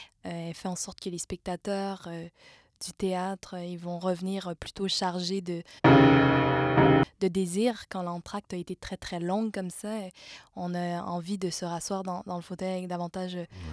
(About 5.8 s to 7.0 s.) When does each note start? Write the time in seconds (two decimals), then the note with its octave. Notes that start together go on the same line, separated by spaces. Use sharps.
5.84 F1 D#2 C#3
6.76 F1 D#2 C#3